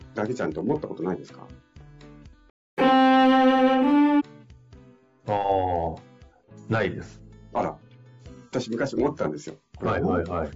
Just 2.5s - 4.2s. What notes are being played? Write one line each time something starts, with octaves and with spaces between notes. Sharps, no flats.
C4
D4